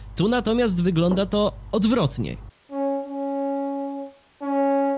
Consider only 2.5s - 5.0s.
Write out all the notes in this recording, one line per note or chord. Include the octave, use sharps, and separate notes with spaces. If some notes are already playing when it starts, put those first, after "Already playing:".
C#4
C#4
C#4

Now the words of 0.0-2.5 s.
tu natomiast wygląda to odwrotnie.